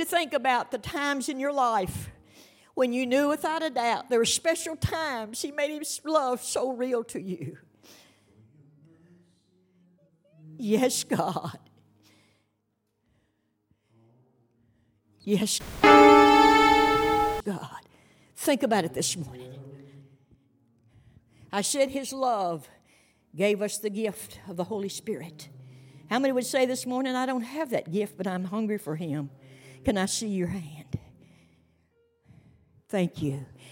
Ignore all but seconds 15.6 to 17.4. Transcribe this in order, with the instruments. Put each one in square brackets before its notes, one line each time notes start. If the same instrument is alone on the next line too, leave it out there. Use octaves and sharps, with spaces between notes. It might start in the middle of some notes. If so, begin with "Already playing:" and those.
[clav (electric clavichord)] D4 G#4 [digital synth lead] D#4 [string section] A4 [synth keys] G#5 E6